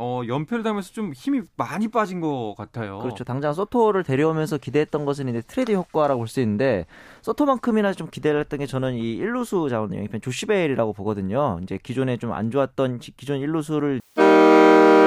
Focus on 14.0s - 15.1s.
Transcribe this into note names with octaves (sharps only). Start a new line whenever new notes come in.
G3 A#3 D#4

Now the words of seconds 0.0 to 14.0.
어, 연패를 당하면서 좀 힘이 많이 빠진 것 같아요. 그렇죠. 당장 소토를 데려오면서 기대했던 것은 이제 트레이드 효과라고 볼수 있는데 소토만큼이나 좀 기대를 했던 게 저는 이 일루수 자원 영입한 조시벨이라고 보거든요. 이제 기존에 좀안 좋았던 기존 일루수를